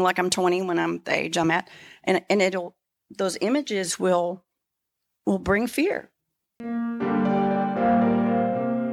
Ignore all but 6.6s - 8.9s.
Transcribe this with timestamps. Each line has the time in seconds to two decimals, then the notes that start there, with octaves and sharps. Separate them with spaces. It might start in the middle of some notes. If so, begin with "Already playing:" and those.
Already playing: A#3
7.00 D3 G3 A#3 D4 G4
7.25 D5 G5
7.51 D5 G5
7.75 A#2 G3 A#3 C5 F5
8.01 A#4 D5
8.26 C5 F5
8.52 C3 A#3